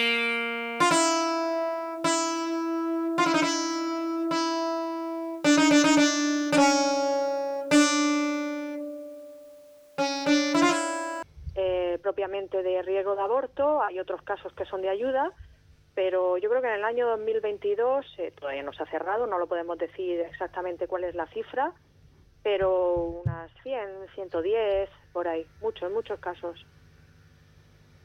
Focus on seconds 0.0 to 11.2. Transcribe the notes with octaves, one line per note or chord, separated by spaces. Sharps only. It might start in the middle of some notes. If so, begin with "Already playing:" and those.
Already playing: A#3
F4
E4
E4
F4
E4
D#4
E4
E4
D4
D#4
D4
D#4
D4
D4
C#4
D4
C#4
D4
E4
F4
E4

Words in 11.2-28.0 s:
eh, propiamente de riesgo de aborto, hay otros casos que son de ayuda, pero yo creo que en el año 2022 eh, todavía no se ha cerrado, no lo podemos decir exactamente cuál es la cifra, pero unas 100, 110, por ahí, muchos, muchos casos.